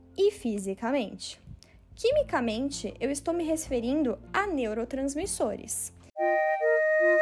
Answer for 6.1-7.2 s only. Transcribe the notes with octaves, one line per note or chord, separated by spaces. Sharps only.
F4 D#5 G5
A#4 D#5
F4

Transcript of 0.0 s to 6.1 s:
e fisicamente. Quimicamente, eu estou me referindo a neurotransmissores.